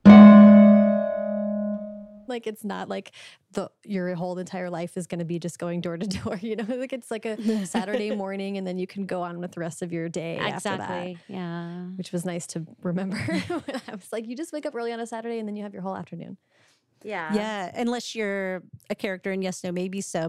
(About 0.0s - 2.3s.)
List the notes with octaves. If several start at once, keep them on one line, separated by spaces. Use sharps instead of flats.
G#3 D5 E5 F#5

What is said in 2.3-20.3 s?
Like it's not like the your whole entire life is going to be just going door to door, you know? Like it's like a Saturday morning and then you can go on with the rest of your day after that. Yeah. Which was nice to remember. I was like, you just wake up early on a Saturday and then you have your whole afternoon. Yeah. Yeah, unless you're a character in Yes, No, Maybe So.